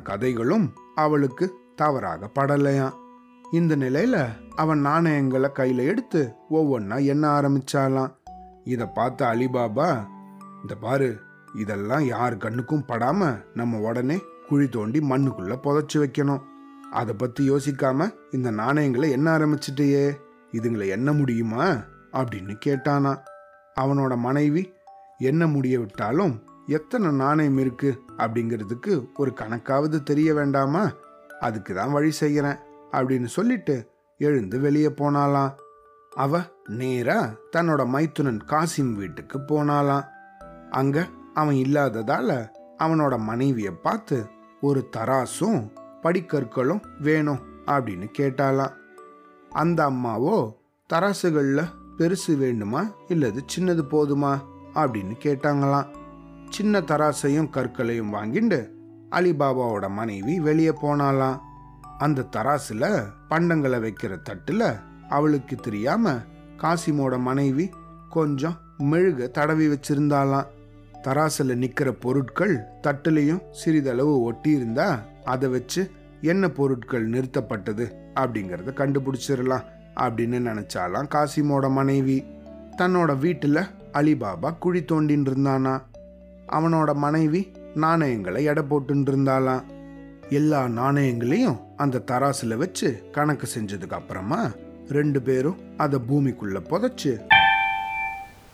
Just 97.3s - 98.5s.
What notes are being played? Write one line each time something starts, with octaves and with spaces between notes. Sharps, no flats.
G5 A5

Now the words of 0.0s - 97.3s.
கதைகளும் அவளுக்கு தவறாக படலையாம் இந்த நிலையில அவன் நாணயங்களை கையில எடுத்து ஒவ்வொன்றா எண்ண ஆரம்பிச்சாலாம். இதை பார்த்த அலிபாபா இந்த பாரு இதெல்லாம் யார் கண்ணுக்கும் படாம நம்ம உடனே குழி தோண்டி மண்ணுக்குள்ள புதைச்சி வைக்கணும். அதை பத்தி யோசிக்காம இந்த நாணயங்களை எண்ண ஆரம்பிச்சிட்டியே. இதுங்களை எண்ண முடியுமா? அப்படின்னு கேட்டானா. அவனோட மனைவி என்ன முடிய விட்டாலும் எத்தனை நாணயம் இருக்கு அப்படிங்கிறதுக்கு ஒரு கணக்காவது தெரிய வேண்டாமா? அதுக்கு தான் வழி செய்கிறேன் அப்படின்னு சொல்லிட்டு எழுந்து வெளியே போனாலாம் அவ நேரா தன்னோட மைத்துனன் காசிம் வீட்டுக்கு போனாலாம் அங்க அவன் இல்லாததால அவனோட மனைவியை பார்த்து ஒரு தராசும் படிக்கற்களும் வேணும் அப்படின்னு கேட்டாலாம் அந்த அம்மாவோ தராசுகள்ல பெருசு வேண்டுமா இல்லது சின்னது போதுமா? அப்படின்னு கேட்டாங்களாம். சின்ன தராசையும் கற்களையும் வாங்கிண்டு அலிபாபாவோட மனைவி வெளியே போனாலாம் அந்த தராசுல பண்டங்களை வைக்கிற தட்டுல அவளுக்கு தெரியாம காசிமோட மனைவி கொஞ்சம் மெழுக தடவி வச்சிருந்தாலாம் தராசுல நிக்கிற பொருட்கள் தட்டுலையும் சிறிதளவு ஒட்டியிருந்தா அதை வச்சு என்ன பொருட்கள் நிறுத்தப்பட்டது அப்படிங்கறத கண்டுபிடிச்சிடலாம் அப்படின்னு நினைச்சாலாம் காசிமோட மனைவி. தன்னோட வீட்டுல அலிபாபா குழி தோண்டின்னு இருந்தானா. அவனோட மனைவி நாணயங்களை எடை போட்டுன்னு இருந்தாலாம் எல்லா நாணயங்களையும் அந்த தராசுல வச்சு கணக்கு செஞ்சதுக்கு அப்புறமா ரெண்டு பேரும் அதை பூமிக்குள்ள புதைச்சு